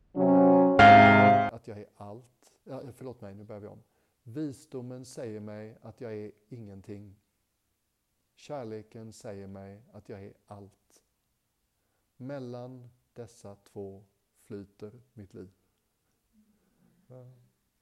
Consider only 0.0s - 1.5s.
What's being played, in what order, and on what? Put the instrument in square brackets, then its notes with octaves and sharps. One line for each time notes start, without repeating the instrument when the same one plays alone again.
[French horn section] C3 F#3 C#4
[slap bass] G#2 [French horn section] C3 [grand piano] F5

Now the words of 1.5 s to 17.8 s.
att jag är allt. Ja, förlåt mig, nu börjar vi om. Visdomen säger mig att jag är ingenting. Kärleken säger mig att jag är allt. Mellan dessa två flyter mitt liv.